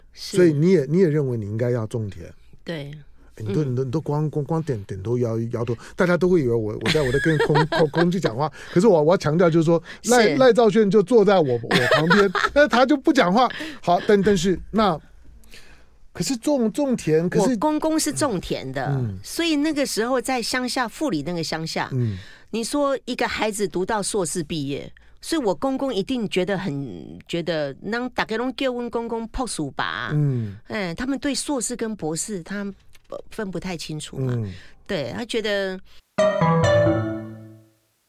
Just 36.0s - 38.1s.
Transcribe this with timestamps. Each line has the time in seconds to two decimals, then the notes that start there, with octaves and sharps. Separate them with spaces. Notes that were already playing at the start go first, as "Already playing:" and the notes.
36.18 G3 D#5
36.41 E3
36.63 A2 D5
36.86 A2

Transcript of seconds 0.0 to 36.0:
所以你也你也认为你应该要种田，对，你都你都你都光光光点点头摇摇头，大家都会以为我 我在我在跟空空空气讲话，可是我我要强调就是说赖赖兆轩就坐在我我旁边， 那他就不讲话。好，但但是那可是种种田，可是我公公是种田的，所以那个时候在乡下富里那个乡下，嗯，你说一个孩子读到硕士毕业。所以，我公公一定觉得很觉得，让大家拢叫问公公朴素吧。嗯，哎，他们对硕士跟博士，他分不太清楚嘛。嗯、对他觉得，